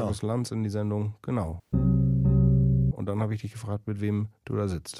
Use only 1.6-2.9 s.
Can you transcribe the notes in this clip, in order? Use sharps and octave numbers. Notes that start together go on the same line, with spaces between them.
C2 C3 F#3 C4
C2 C3 F#3 C4